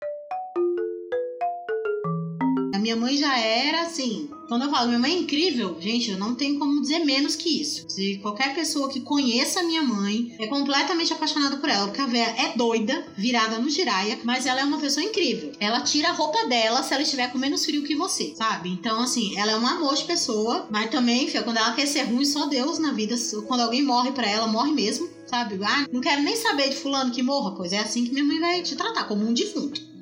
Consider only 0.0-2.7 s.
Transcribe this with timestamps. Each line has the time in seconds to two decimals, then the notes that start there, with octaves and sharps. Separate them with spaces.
0.02 D5
0.31 F#5
0.56 F4
0.78 A4
1.12 B4
1.41 F5
1.69 A4
1.85 G#4
2.04 E3
2.41 C4
2.57 G4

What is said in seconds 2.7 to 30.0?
A minha mãe já era assim. Quando eu falo minha mãe é incrível, gente, eu não tenho como dizer menos que isso. Se qualquer pessoa que conheça minha mãe é completamente apaixonada por ela, porque a véia é doida, virada no giraia, mas ela é uma pessoa incrível. Ela tira a roupa dela se ela estiver com menos frio que você, sabe? Então, assim, ela é um amor de pessoa, mas também, filha, quando ela quer ser ruim, só Deus na vida. Quando alguém morre pra ela, morre mesmo sabe? Ah, não quero nem saber de fulano que morra, pois é assim que minha mãe vai te tratar, como um defunto.